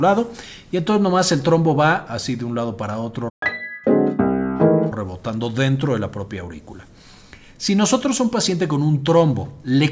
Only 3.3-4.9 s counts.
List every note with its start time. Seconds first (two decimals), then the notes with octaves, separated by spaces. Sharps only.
3.42 G#6 B6
3.87 D3 F#3 G#3 C4
4.19 C2
4.60 D#3 E3 G#3 A3 E4 A#4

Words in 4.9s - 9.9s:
rebotando dentro de la propia aurícula. Si nosotros un paciente con un trombo le